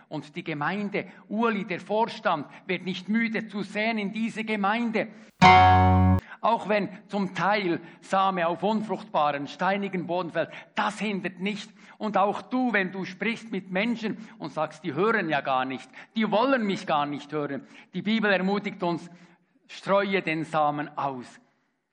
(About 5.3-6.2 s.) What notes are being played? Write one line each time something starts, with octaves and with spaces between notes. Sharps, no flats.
F#2 F#3 F#5 C6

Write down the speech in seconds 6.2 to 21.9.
Auch wenn zum Teil Same auf unfruchtbaren, steinigen Boden fällt, das hindert nicht. Und auch du, wenn du sprichst mit Menschen und sagst, die hören ja gar nicht, die wollen mich gar nicht hören. Die Bibel ermutigt uns, streue den Samen aus.